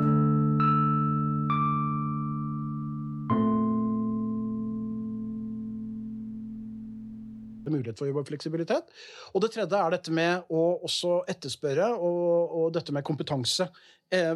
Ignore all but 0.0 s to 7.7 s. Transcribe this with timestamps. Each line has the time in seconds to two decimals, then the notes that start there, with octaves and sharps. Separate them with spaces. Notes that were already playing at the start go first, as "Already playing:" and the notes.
Already playing: D3 A3 D4 E6
0.60 E6
1.50 D6
3.30 A#2 A3 C4 C6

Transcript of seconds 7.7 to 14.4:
det mulighet for å jobbe fleksibilitet. Og det tredje er dette med å også etterspørre, og, og dette med kompetanse. Eh,